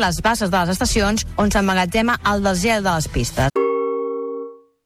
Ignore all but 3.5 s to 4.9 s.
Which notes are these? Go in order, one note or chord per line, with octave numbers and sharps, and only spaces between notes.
C#4 G4 A#4 C#6